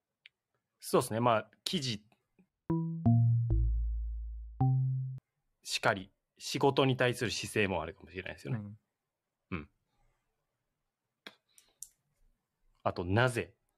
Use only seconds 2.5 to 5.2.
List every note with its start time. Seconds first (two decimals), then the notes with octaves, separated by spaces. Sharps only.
2.70 E3
3.06 A#2
3.50 A1
4.61 C3